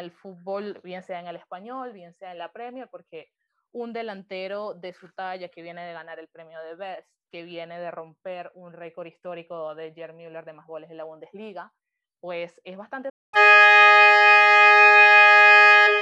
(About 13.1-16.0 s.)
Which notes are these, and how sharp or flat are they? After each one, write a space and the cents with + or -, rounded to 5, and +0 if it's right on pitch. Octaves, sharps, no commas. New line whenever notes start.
G#4 +0 D#5 +0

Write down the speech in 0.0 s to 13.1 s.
el fútbol, bien sea en el español, bien sea en la Premier, porque un delantero de su talla que viene de ganar el premio de Best, que viene de romper un récord histórico de Jerry Müller de más goles en la Bundesliga, pues es bastante